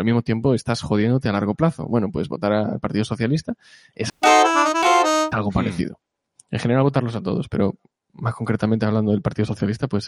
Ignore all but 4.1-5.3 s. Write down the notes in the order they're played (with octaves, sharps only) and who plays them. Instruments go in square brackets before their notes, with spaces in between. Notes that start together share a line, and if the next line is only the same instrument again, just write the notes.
[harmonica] D#4 [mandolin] F#4 A4 C5
[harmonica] E4
D4
D#4
E4
[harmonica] F4 [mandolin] F#4 A4 C5
[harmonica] D#4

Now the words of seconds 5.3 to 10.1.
algo hmm. parecido. En general votarlos a todos, pero más concretamente hablando del Partido Socialista, pues